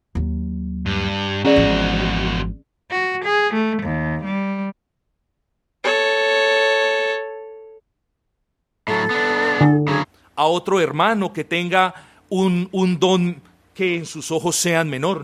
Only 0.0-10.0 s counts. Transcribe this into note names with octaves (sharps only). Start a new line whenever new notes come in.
D#2 F#3
G2
E2 C#4 F#4 G#4 D5
G#1 F3
F#4
G#4
A3
D#2
G3
A4 C#5
A2 F#3 A4
B3 D4
D3
C#3 F#3 G#4